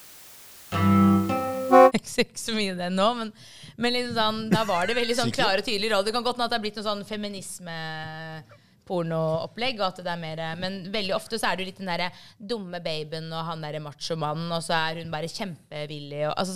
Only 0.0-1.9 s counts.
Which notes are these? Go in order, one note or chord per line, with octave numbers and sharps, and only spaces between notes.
G2 E3
C4
C4 F#4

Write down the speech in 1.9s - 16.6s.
Ikke så mye det nå, men, men liksom sånn, da var det veldig sånn klare og tydelige roller. Det kan godt hende at det er blitt noe sånn feminisme-pornoopplegg, og at det er mer Men veldig ofte så er det jo litt den derre dumme babyen og han derre machomannen, og så er hun bare kjempevillig og altså